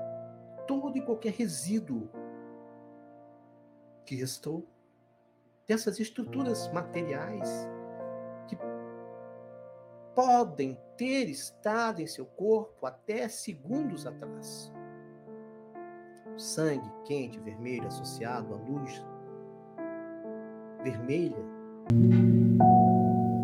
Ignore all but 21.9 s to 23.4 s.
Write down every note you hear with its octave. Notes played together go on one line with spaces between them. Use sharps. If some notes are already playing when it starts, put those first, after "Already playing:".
Already playing: A#2
F#3
F#3
F#3 F#5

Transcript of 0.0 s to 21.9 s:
todo e qualquer resíduo restou dessas estruturas materiais que podem ter estado em seu corpo até segundos atrás. Sangue quente, vermelho, associado à luz vermelha